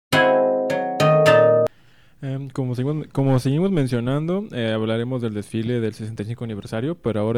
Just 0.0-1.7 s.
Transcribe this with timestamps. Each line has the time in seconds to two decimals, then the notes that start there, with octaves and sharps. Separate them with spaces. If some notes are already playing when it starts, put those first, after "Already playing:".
0.12 G#3 C4 E4 F#4 F#5 G#5
0.70 F#3
1.00 D#3 A3 D#5
1.26 A#2 D#4 A5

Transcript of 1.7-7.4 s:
Em, como, seguimos, como seguimos mencionando, eh, hablaremos del desfile del 65 aniversario, pero ahora